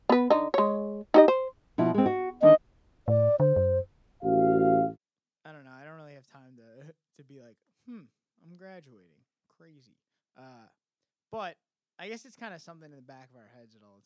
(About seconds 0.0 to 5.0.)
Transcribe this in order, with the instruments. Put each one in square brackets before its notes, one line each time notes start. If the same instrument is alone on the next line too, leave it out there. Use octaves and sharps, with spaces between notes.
[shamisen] B3 B4
D3 D#4
G#3 C#5
D#4 G4 D#5
C5
[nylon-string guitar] B2 F3 E4
G#3 C4
F#4
[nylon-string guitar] D3 D#3 D4 [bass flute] D#5
[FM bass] A2 [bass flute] D5
[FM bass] D3 [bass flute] C5
[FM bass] F#2
[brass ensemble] A1 F#4 F5